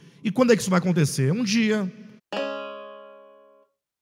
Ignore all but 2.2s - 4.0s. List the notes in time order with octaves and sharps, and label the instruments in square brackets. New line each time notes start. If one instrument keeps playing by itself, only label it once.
[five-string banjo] G#3 C#4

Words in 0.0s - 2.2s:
E quando é que isso vai acontecer? Um dia,